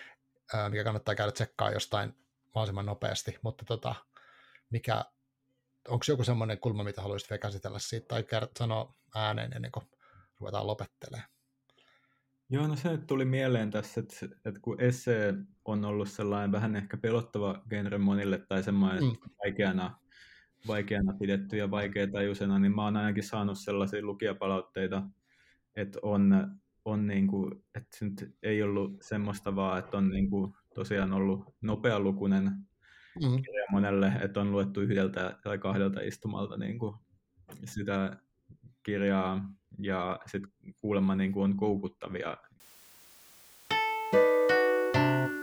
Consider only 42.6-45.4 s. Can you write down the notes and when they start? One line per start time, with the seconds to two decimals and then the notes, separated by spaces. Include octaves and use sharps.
43.71 A4
44.12 D#4 B4 D5
44.49 F#4
44.94 C3 D4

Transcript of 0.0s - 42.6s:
mikä kannattaa käydä tsekkaa jostain mahdollisimman nopeasti, mutta tota, mikä, onko joku semmoinen kulma, mitä haluaisit vielä käsitellä siitä, tai sanoa ääneen ennen kuin ruvetaan lopettelemaan? Joo, no se tuli mieleen tässä, että, että kun esse on ollut sellainen vähän ehkä pelottava genre monille tai semmoinen mm. vaikeana, vaikeana pidetty ja vaikeatajuisena, niin mä oon ainakin saanut sellaisia lukijapalautteita, että on, on niin kuin, että se nyt ei ollut semmoista vaan, että on niin kuin tosiaan ollut nopealukuinen mm. kirja monelle, että on luettu yhdeltä tai kahdelta istumalta niin kuin sitä kirjaa ja sitten kuulemma niin kuin on koukuttavia,